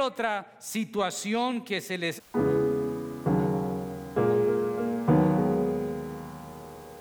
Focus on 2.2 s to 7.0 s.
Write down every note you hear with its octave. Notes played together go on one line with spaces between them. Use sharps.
E2 C#3 G#3 B3
D#2 C#3 F#3
A#2 G#3 A#3
A#3
A#3
D#2 D#3 F#3 B3
G#3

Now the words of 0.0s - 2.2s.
otra situación que se les